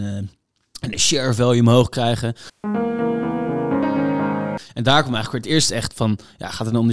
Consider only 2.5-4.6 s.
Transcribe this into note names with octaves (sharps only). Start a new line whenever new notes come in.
G#3
E2 A#3
C#3 E3 A#3
E2 B3
C#3 E3
G#2 C#4
D#4
D#3 C#4
G#2